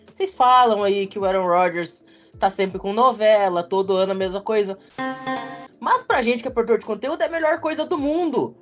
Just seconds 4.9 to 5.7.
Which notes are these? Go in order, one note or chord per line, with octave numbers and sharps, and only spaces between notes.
C4
C4
A#3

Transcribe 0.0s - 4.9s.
Vocês falam aí que o Aaron Rodgers tá sempre com novela, todo ano a mesma coisa.